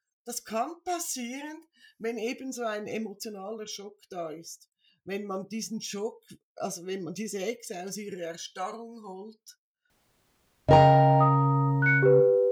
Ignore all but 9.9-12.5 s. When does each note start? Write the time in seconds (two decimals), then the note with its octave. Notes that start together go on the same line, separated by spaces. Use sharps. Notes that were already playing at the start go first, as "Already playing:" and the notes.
10.69 C#3 A#4 D#5 G5 A#5
11.20 D#6
11.82 F#6 C#7
12.02 G4 B4